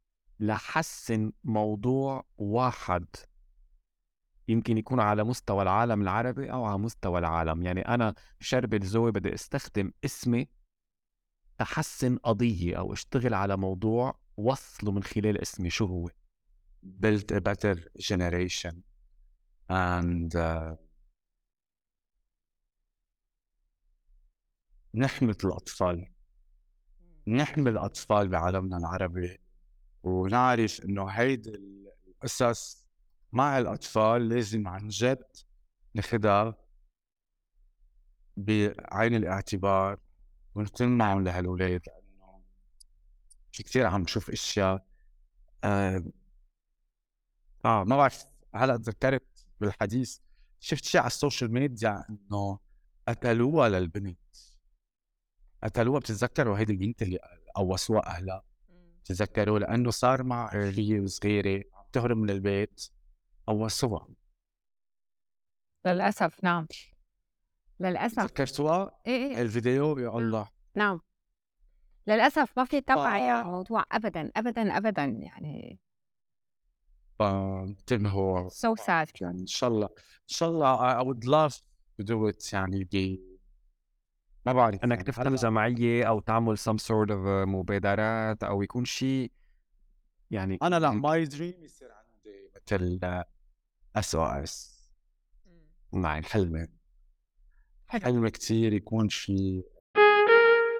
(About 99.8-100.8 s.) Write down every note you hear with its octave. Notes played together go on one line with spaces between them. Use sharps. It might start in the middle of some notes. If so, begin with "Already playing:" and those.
G#4
A#4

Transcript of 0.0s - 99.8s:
لحسن موضوع واحد يمكن يكون على مستوى العالم العربي أو على مستوى العالم. يعني أنا شربي الزوي بدي أستخدم اسمي تحسن قضية أو أشتغل على موضوع وصله من خلال اسمي. شو هو؟ Build a better generation and uh, نحمي الأطفال. نحمي الأطفال بعالمنا العربي ونعرف إنه هيدي قصص مع الأطفال لازم عن جد ناخدها بعين الاعتبار ونكون معهم لهالولاد لأنه في كثير عم نشوف أشياء آه, آه ما بعرف هلأ تذكرت بالحديث شفت شيء على السوشيال ميديا إنه قتلوها للبنت؟ قتلوها بتتذكروا هيدي البنت اللي قوصوها أهلها. تذكروا لأنه صار مع هي وصغيرة عم تهرب من البيت قوصوها للأسف نعم. للأسف. تذكرتوها؟ إيه إيه. الفيديو يا الله. نعم. للأسف ما في توعية آه. على الموضوع ابدا ابدا ابدا يعني. فانتبهوا so sad. يعني إن شاء الله إن شاء الله I would love to do it يعني ما بعرف إنك يعني تفتح جمعيه أو تعمل some sort of مبادرات أو يكون شيء يعني أنا لأ my dream يصير عندي مثل SO S معي حلمي حلمي كثير يكون في